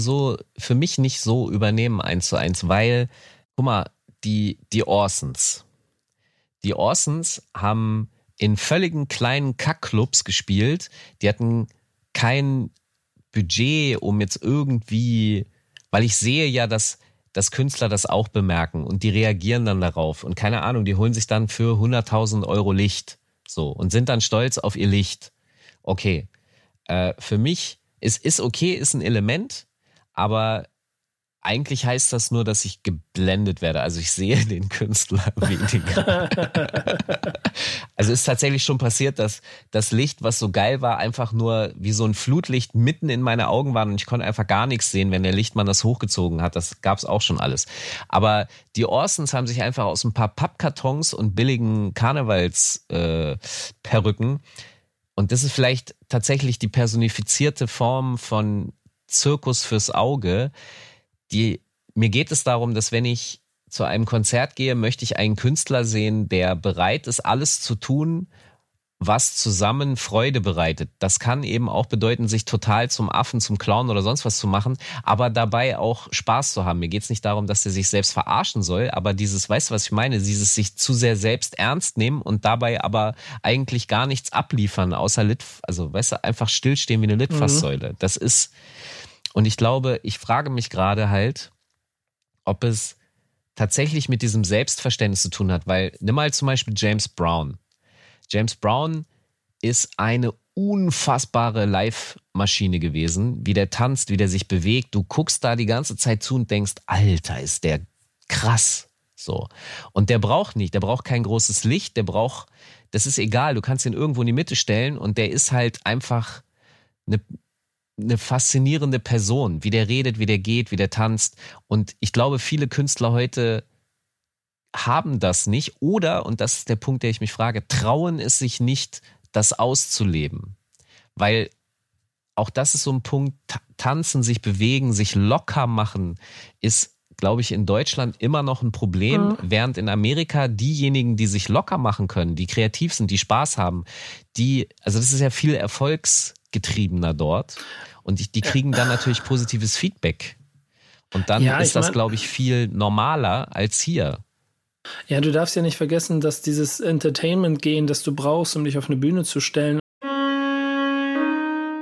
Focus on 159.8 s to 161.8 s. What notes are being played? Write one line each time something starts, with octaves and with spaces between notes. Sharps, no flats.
C#4
D#4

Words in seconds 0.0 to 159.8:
so, für mich nicht so übernehmen, eins zu eins, weil, guck mal, die, die Orsons, die Orsons haben in völligen kleinen Kackclubs gespielt, die hatten kein Budget, um jetzt irgendwie, weil ich sehe ja, dass, dass Künstler das auch bemerken und die reagieren dann darauf. Und keine Ahnung, die holen sich dann für 100.000 Euro Licht, so, und sind dann stolz auf ihr Licht okay. Äh, für mich, es ist okay, ist ein Element, aber eigentlich heißt das nur, dass ich geblendet werde. Also ich sehe den Künstler weniger. also ist tatsächlich schon passiert, dass das Licht, was so geil war, einfach nur wie so ein Flutlicht mitten in meine Augen war und ich konnte einfach gar nichts sehen, wenn der Lichtmann das hochgezogen hat. Das gab's auch schon alles. Aber die Orsons haben sich einfach aus ein paar Pappkartons und billigen Karnevalsperücken äh, und das ist vielleicht tatsächlich die personifizierte Form von Zirkus fürs Auge. Die, mir geht es darum, dass wenn ich zu einem Konzert gehe, möchte ich einen Künstler sehen, der bereit ist, alles zu tun, was zusammen Freude bereitet. Das kann eben auch bedeuten, sich total zum Affen, zum Clown oder sonst was zu machen, aber dabei auch Spaß zu haben. Mir geht es nicht darum, dass er sich selbst verarschen soll, aber dieses, weißt du, was ich meine, dieses sich zu sehr selbst ernst nehmen und dabei aber eigentlich gar nichts abliefern, außer Lit, also weißt du, einfach stillstehen wie eine Litfaßsäule. Mhm. Das ist, und ich glaube, ich frage mich gerade halt, ob es tatsächlich mit diesem Selbstverständnis zu tun hat, weil nimm mal zum Beispiel James Brown James Brown ist eine unfassbare Live-Maschine gewesen, wie der tanzt, wie der sich bewegt. Du guckst da die ganze Zeit zu und denkst, Alter, ist der krass. So. Und der braucht nicht, der braucht kein großes Licht, der braucht, das ist egal, du kannst ihn irgendwo in die Mitte stellen und der ist halt einfach eine, eine faszinierende Person, wie der redet, wie der geht, wie der tanzt. Und ich glaube, viele Künstler heute haben das nicht oder, und das ist der Punkt, der ich mich frage, trauen es sich nicht, das auszuleben. Weil auch das ist so ein Punkt, tanzen, sich bewegen, sich locker machen, ist, glaube ich, in Deutschland immer noch ein Problem, mhm. während in Amerika diejenigen, die sich locker machen können, die kreativ sind, die Spaß haben, die, also das ist ja viel erfolgsgetriebener dort und die, die kriegen dann natürlich positives Feedback. Und dann ja, ist das, glaube ich, viel normaler als hier. Ja, du darfst ja nicht vergessen, dass dieses Entertainment-Gehen, das du brauchst, um dich auf eine Bühne zu stellen,